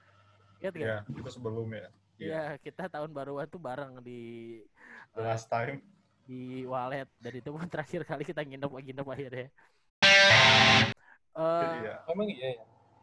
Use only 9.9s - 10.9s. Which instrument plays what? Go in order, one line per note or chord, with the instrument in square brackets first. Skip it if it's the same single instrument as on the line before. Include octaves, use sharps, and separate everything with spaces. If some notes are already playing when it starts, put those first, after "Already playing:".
[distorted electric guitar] G3
A2 C3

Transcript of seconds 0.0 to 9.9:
Ingat ya itu sebelum ya. Iya, kita tahun baruan tuh bareng di The eh, last time. di Walet dan itu pun terakhir kali kita nginep nginep akhirnya.